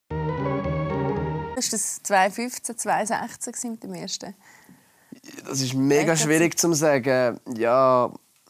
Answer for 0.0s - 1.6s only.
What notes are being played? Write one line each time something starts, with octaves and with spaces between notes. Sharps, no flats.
D#2 A#4
B4
C#3 G3
C#5
D#2 C#5
C#3 G3 A#4
G#4
D#2 A#4